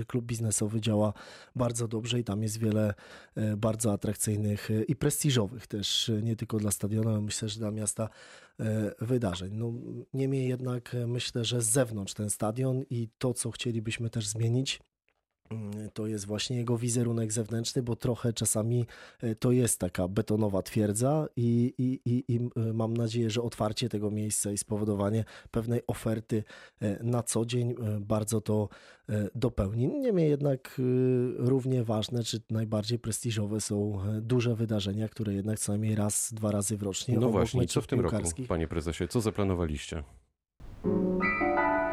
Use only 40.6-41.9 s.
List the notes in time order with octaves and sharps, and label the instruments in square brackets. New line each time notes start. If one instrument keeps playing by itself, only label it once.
[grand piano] G#2 F#3
F#3
D#6 E6 B6 C#7 D7
D4 F4 F#5
E5 A5 B5 D#6 F#6 B6